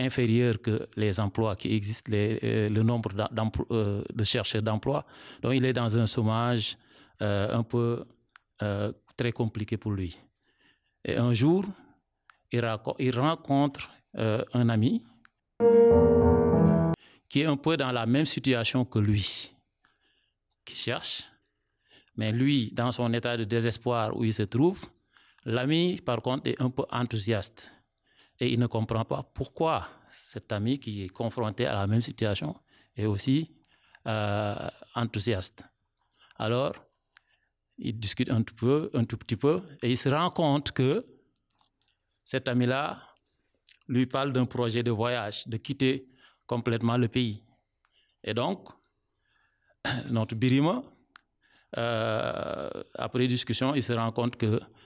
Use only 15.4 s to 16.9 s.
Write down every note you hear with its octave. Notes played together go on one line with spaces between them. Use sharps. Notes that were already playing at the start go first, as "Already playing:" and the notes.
A#3
E2
E2
E3